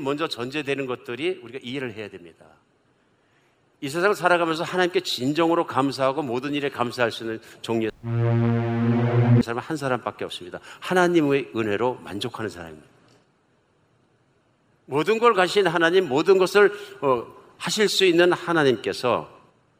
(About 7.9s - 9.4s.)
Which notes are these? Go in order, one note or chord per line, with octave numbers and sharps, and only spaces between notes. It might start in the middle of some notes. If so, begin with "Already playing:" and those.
A#2
B2